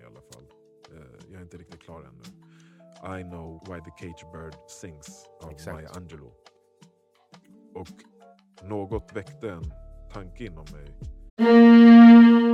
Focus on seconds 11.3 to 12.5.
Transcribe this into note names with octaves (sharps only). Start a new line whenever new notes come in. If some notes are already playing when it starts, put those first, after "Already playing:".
A#3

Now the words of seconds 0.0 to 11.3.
i alla fall. Eh, Jag är inte riktigt klar ännu. I know why the cage bird sings av Exakt. Maya Angelou. Och något väckte en tanke inom mig